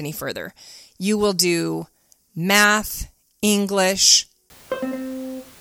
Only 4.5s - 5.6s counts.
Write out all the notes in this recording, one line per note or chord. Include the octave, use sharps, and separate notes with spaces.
C5
C4
C4